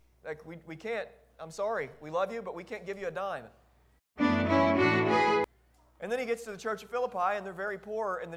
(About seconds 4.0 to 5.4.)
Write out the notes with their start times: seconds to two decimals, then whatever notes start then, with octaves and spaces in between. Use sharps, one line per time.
4.19 F#2 E3 A3 B3 D4
4.48 C#4 E4
4.77 A2 E3 A3 D4 F#4
5.08 G#4 B4